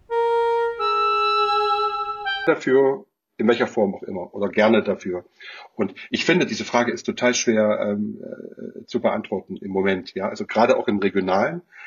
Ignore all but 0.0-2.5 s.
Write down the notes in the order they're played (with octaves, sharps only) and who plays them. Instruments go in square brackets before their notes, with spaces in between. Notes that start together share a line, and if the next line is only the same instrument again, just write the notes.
[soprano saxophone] A#4
[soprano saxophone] G#4 [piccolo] E6
[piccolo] G5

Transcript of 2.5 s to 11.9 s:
dafür in welcher Form auch immer oder gerne dafür. Und ich finde, diese Frage ist total schwer ähm, äh, zu beantworten im Moment. Ja, also gerade auch im Regionalen,